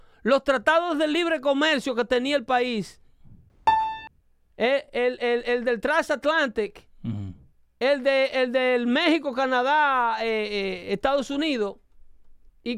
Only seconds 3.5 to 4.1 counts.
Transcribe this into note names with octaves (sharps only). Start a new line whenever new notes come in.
A5